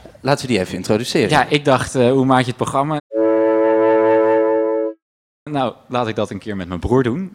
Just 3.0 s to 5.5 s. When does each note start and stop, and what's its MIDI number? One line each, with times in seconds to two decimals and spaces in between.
3.12 4.86 64
3.12 4.86 69
3.12 4.86 73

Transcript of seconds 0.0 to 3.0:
Laten we die even introduceren. ja, ik dacht, eh, hoe maak je het programma?